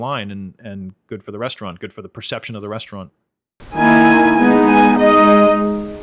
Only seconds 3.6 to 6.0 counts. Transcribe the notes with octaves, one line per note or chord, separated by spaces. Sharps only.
D#3 A#3 E4 G#5
G#3 B3 D#4
G#5
G#3 D#4 D#5